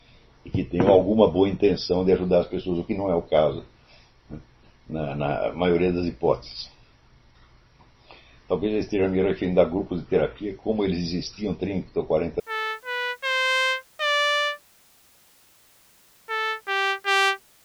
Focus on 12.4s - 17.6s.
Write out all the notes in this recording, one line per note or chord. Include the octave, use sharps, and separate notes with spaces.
A4
B4
C5
D5
A4
G4
G4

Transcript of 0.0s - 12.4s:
e que tenham alguma boa intenção de ajudar as pessoas, o que não é o caso? Na, na, maioria das hipóteses. Talvez eu esteja me referindo a grupos de terapia como eles existiam 30 ou 40